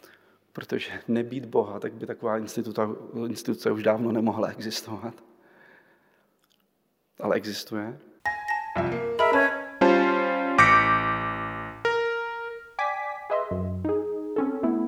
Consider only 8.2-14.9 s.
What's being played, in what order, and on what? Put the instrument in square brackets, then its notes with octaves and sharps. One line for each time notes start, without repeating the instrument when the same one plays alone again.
[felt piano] G#5 [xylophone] A#6
[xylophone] A5 A#6
[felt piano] C2 F2 E5
A#3
[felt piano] G#4 A#4 A#5 [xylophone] D#5 B5 [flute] E5
[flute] C#4 [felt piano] B4 [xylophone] A5
[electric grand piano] G3 C#4 F4 C5 A5
A1 D6 G6 A#6 B6 C#7
A#4
[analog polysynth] D5 G5 G#5 D6 B6
G#4 B4 D#5 E5 C6
F#2
D#4 G#4
C4 C#4 A4
A3 B3 E4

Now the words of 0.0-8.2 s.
Protože nebýt Boha, tak by taková instituce už dávno nemohla existovat. Ale existuje